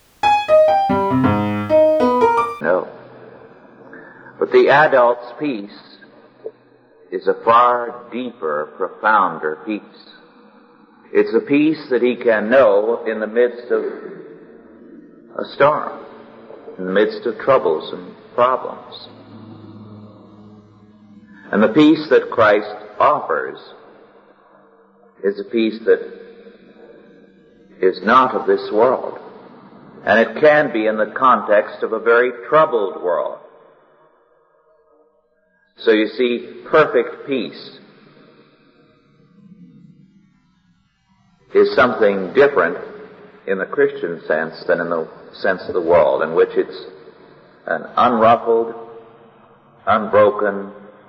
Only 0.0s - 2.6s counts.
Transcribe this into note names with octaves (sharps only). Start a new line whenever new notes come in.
G#5
D#5
G5
G3
C3
G#2
D#4
B3
A#4
D6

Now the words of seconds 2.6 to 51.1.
know. But the adult's peace is a far deeper, profounder peace. It's a peace that he can know in the midst of a storm, in the midst of troubles and problems. And the peace that Christ offers is a peace that is not of this world. And it can be in the context of a very troubled world. So you see, perfect peace is something different in the Christian sense than in the sense of the world, in which it's an unruffled, unbroken